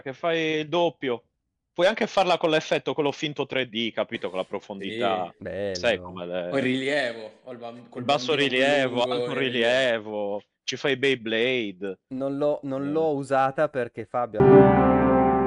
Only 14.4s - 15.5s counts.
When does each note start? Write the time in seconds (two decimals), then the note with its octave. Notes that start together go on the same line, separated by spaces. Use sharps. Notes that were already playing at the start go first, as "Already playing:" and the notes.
Already playing: D2 C3 G3 G4
14.52 D4
14.76 C4
15.02 C4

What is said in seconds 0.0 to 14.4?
che fai il doppio. Puoi anche farla con l'effetto, quello finto 3D, capito? Con la profondità. Sì. Sai come le... O il rilievo, o il, bamb- Col col basso bambino rilievo, un il rilievo. Ci fai Beyblade. Non l'ho, non Eh. l'ho usata perché Fabio